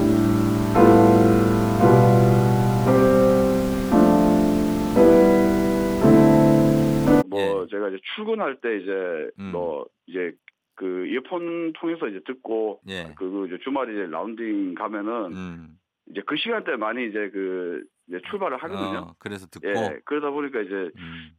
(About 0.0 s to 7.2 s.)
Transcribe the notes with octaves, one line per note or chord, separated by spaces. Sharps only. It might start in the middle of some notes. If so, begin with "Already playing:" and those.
Already playing: A2 G3 D4 G4
A2 G3 B3 F4 A4
B2 G3 B3 F4
G3 C4 G4 C5
F3 A3 D4 F4
G3 B3 E4 B4
D3 A3 C4 E4 A4
B3 D4